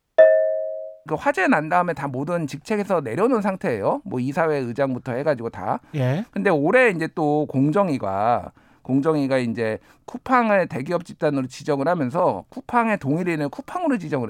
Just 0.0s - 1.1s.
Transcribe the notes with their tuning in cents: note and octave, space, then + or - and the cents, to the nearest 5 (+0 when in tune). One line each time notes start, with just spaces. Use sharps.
C5 +40 D#5 +35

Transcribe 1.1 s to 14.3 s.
그 화재 난 다음에 다 모든 직책에서 내려놓은 상태예요. 뭐 이사회 의장부터 해가지고 다. 예. 근데 올해 이제 또 공정위가 공정위가 이제 쿠팡을 대기업 집단으로 지정을 하면서 쿠팡의 동일인을 쿠팡으로 지정을